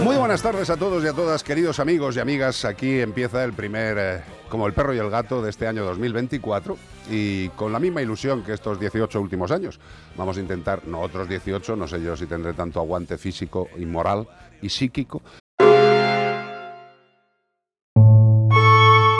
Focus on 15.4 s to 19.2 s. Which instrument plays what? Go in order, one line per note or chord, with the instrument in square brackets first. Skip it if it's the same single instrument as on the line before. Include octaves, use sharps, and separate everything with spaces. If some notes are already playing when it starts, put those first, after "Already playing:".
[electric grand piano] C3 G#3 [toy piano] F#4 G#4 [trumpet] F5
[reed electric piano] A2
[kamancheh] A4 C#6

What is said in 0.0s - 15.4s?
Muy buenas tardes a todos y a todas, queridos amigos y amigas. Aquí empieza el primer, eh, como el perro y el gato de este año 2024 y con la misma ilusión que estos 18 últimos años. Vamos a intentar, no otros 18, no sé yo si tendré tanto aguante físico y moral y psíquico,